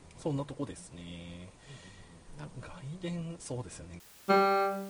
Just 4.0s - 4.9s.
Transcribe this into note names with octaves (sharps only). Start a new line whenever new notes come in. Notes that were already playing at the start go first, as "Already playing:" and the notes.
G3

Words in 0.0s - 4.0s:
そんなとこですね。外伝、そうですよね。